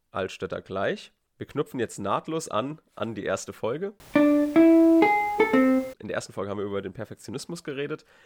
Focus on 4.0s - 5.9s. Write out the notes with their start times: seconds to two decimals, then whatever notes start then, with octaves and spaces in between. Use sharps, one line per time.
4.16 D4
4.56 E4
5.02 G#4
5.40 A4
5.53 C4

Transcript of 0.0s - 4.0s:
Altstädter gleich. Wir knüpfen jetzt nahtlos an an die erste Folge.